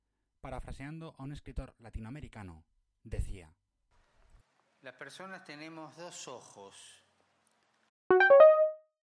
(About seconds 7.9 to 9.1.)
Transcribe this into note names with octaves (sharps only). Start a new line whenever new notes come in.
F#4
G5
C#5
D#5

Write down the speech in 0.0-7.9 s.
parafraseando a un escritor latinoamericano, decía, Las personas tenemos dos ojos,